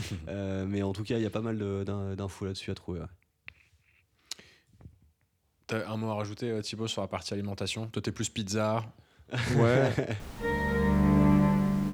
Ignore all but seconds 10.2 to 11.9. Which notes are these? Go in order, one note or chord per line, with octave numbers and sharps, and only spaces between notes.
D2 D3 G3 A#4
D4